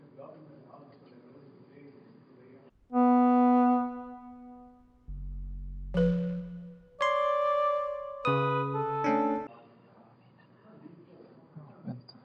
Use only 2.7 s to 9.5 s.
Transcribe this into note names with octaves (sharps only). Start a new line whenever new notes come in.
B3
F#1
F3 B4
C#5 D5 C6
C#3 B4 D#6
A4
A3 C#4 D4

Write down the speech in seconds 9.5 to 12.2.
vänta.